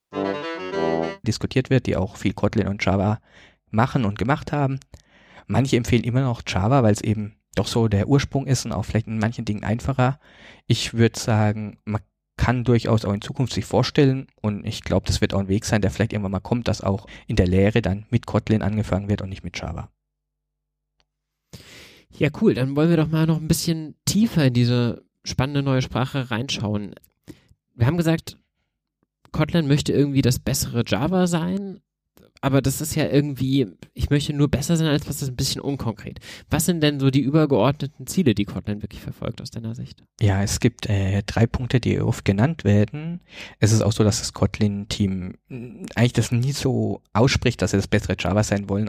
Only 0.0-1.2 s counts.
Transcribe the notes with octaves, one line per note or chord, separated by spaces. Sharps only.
G2 D3
E3
D3
E3
F#2 F#3
E2 G2 G3
G3